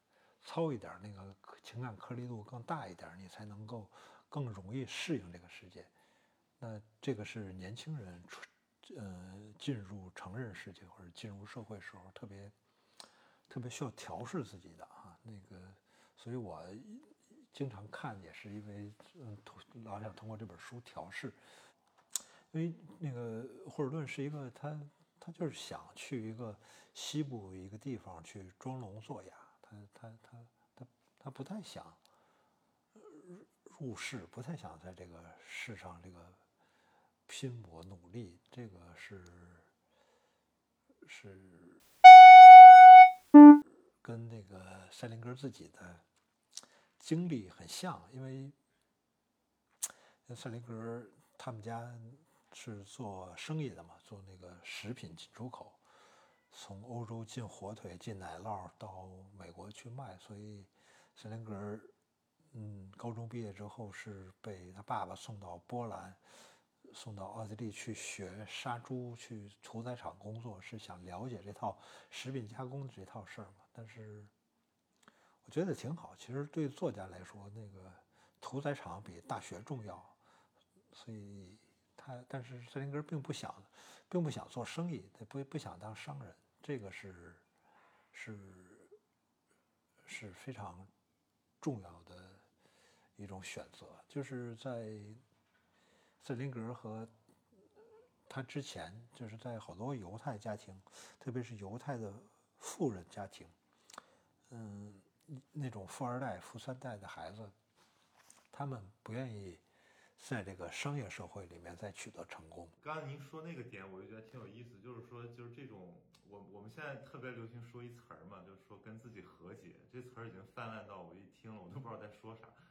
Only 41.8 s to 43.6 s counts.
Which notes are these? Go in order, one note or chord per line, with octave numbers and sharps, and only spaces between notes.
F#5
D4